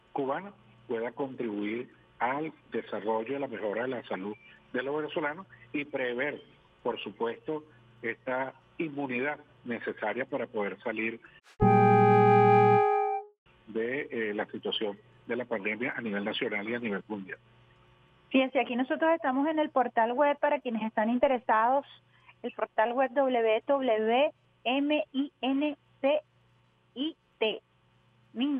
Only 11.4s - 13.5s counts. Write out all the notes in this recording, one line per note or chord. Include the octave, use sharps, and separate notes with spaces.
A#2 F#3 G3 G#4 G5